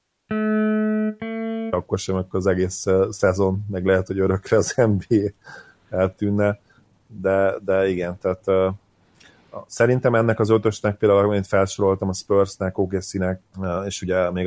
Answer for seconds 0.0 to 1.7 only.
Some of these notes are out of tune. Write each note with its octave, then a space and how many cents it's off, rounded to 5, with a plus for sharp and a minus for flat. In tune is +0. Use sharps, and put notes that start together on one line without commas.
A3 -40
A3 +35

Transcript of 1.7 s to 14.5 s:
akkor sem, akkor az egész szezon, meg lehet, hogy örökre az NBA eltűnne, de, de igen, tehát szerintem ennek az ötösnek például, amit felsoroltam, a Spursnek, OKC-nek, és ugye még